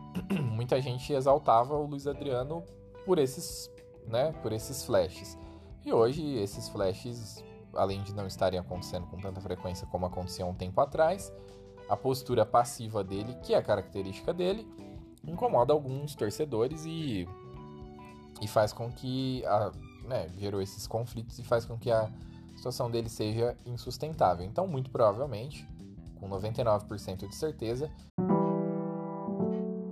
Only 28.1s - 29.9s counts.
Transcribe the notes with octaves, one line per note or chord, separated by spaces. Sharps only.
F#3
E3 G3
G3
F#3 A3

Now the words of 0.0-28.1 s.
muita gente exaltava o Luiz Adriano por esses, né, por esses flashes. E hoje esses flashes, além de não estarem acontecendo com tanta frequência como acontecia um tempo atrás, a postura passiva dele, que é a característica dele, incomoda alguns torcedores e e faz com que a, né, gerou esses conflitos e faz com que a situação dele seja insustentável. Então, muito provavelmente, com 99% de certeza,